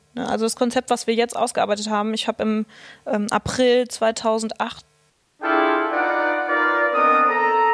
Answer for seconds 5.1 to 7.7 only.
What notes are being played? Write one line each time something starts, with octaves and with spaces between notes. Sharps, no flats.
D4 E4 F4 G#4 A4 G5
D#4 F4 B4 D5 F#5
D#4 F4 A#4 B4 D5
B3 C4 D4 A#4 D#5 D#6
A4 A#5